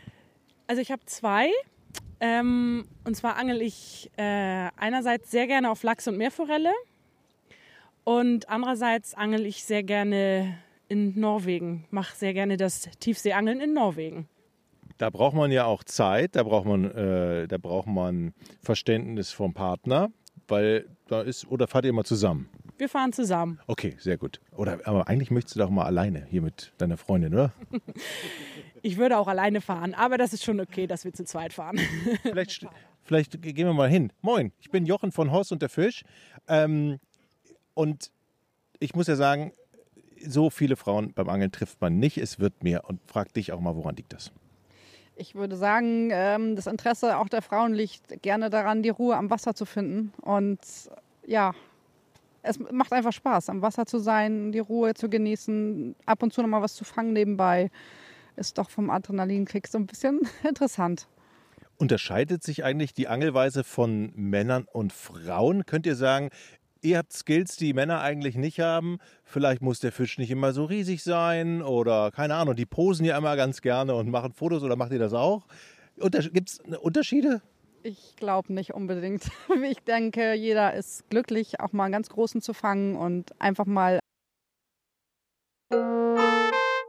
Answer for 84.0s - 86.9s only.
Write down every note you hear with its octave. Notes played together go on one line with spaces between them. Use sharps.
A#3 A#4 C5 F#5
A4 A#4 B5 D#6
C5 A5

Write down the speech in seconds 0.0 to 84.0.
Also ich habe zwei. Ähm, und zwar angel ich äh, einerseits sehr gerne auf Lachs und Meerforelle und andererseits angel ich sehr gerne in Norwegen. Mache sehr gerne das Tiefseeangeln in Norwegen. Da braucht man ja auch Zeit, da braucht man, äh, da braucht man Verständnis vom Partner, weil da ist, oder fahrt ihr mal zusammen? Wir fahren zusammen. Okay, sehr gut. Oder, aber eigentlich möchtest du doch mal alleine hier mit deiner Freundin, oder? Ich würde auch alleine fahren, aber das ist schon okay, dass wir zu zweit fahren. Vielleicht, vielleicht gehen wir mal hin. Moin, ich bin Jochen von Horst und der Fisch. Ähm, und ich muss ja sagen, so viele Frauen beim Angeln trifft man nicht. Es wird mehr. Und frag dich auch mal, woran liegt das? Ich würde sagen, ähm, das Interesse auch der Frauen liegt gerne daran, die Ruhe am Wasser zu finden. Und ja, es macht einfach Spaß, am Wasser zu sein, die Ruhe zu genießen, ab und zu noch mal was zu fangen nebenbei. Ist doch vom Adrenalinkick so ein bisschen interessant. Unterscheidet sich eigentlich die Angelweise von Männern und Frauen? Könnt ihr sagen, ihr habt Skills, die Männer eigentlich nicht haben? Vielleicht muss der Fisch nicht immer so riesig sein oder keine Ahnung, die posen ja immer ganz gerne und machen Fotos oder macht ihr das auch? Gibt es Unterschiede? Ich glaube nicht unbedingt. Ich denke, jeder ist glücklich, auch mal einen ganz großen zu fangen und einfach mal